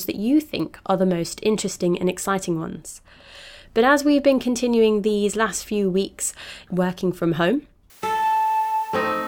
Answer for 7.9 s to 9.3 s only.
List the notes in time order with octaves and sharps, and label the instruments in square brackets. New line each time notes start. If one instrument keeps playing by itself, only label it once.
[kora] A4 [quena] A5
[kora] A3 C4 D#4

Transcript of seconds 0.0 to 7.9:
that you think are the most interesting and exciting ones. But as we've been continuing these last few weeks working from home,